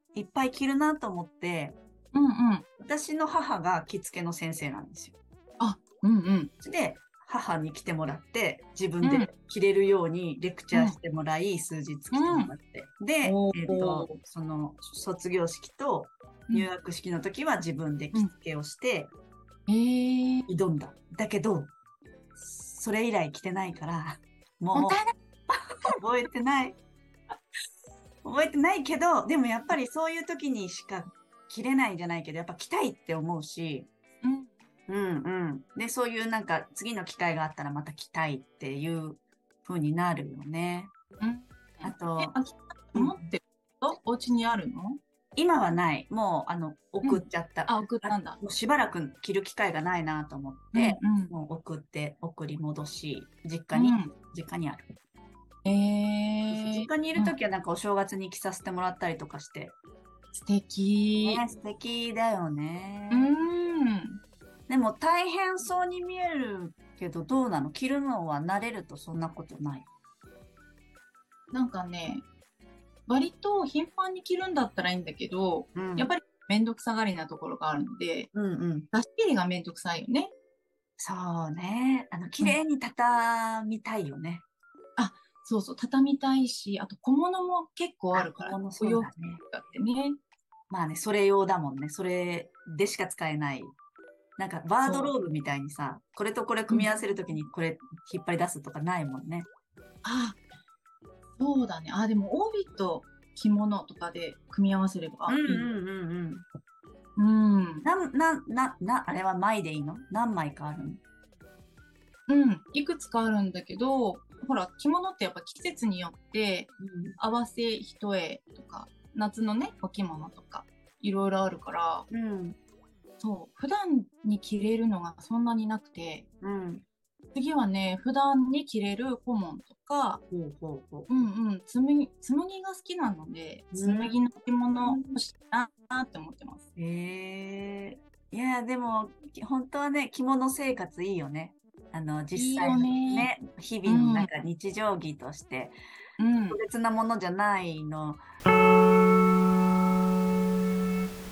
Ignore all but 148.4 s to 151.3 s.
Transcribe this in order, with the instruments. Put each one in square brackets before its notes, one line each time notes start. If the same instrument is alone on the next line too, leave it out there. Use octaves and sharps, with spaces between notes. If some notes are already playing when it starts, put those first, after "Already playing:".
[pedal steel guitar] F#3 A4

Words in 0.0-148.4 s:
いっぱい着るなと思って、うんうん。私の母が着付けの先生なんですよ。あ、うんうん。で、母に来てもらって、自分で着れるようにレクチャーしてもらい、うん、数日来てもらって。うん、で、えっ、ー、と、その、卒業式と入学式の時は自分で着付けをして、うん、えー、挑んだ。だけど、それ以来着てないから、もう、覚えてない。覚えてないけど、でもやっぱりそういう時にしか着れないんじゃないけど、やっぱ着たいって思うし、うん、うんうん。で、そういうなんか次の機会があったらまた着たいっていう風になるよね。うん。あと、え、持ってるの、うん、お家にあるの？今はない。もう、あの、送っちゃった。うん、あ、送ったんだ。もうしばらく着る機会がないなと思って、うんうん、もう送って、送り戻し、実家に、うん、実家にある。えー、実家にいるときはなんかお正月に着させてもらったりとかして。素敵。ね、素敵だよね。うん。でも大変そうに見えるけど、どうなの？着るのは慣れるとそんなことない？なんかね、割と頻繁に着るんだったらいいんだけど、うん、やっぱりめんどくさがりなところがあるので、うんうん、出し切りがめんどくさいよね。そうね。あの、綺麗に畳みたいよね。うん、あ、そうそう、畳みたいし、あと小物も結構あるから、お洋服だってね。まあね、それ用だもんね。それでしか使えない。なんか、バードローブみたいにさ、これとこれ組み合わせるときにこれ引っ張り出すとかないもんね。あ、そうだね。あ、でも帯と着物とかで組み合わせれば。うんうんうんうん。うん。な、な、な、な、あれは枚でいいの？何枚かあるの？うん。いくつかあるんだけど、ほら、着物ってやっぱ季節によって、合わせ一重とか、夏のね、お着物とか、いろいろあるから、うん、そう、普段に着れるのがそんなになくて、うん、次はね、普段に着れる顧問とか、紬紬が好きなので、紬の着物欲しいなって思ってます。へえー、いや、でも、本当はね、着物生活いいよね。あの、実際にね、ね。日々のなんか日常着として、うん、特別なものじゃないの、